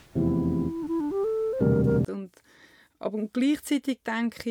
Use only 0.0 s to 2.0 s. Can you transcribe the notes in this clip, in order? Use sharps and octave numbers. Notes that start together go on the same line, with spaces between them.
F1 E2 C3 E4
D4
E4
D4
G4
A4
C5
E1 D2 C3 G3 A#4
A#4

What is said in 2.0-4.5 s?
Und, aber gleichzeitig denke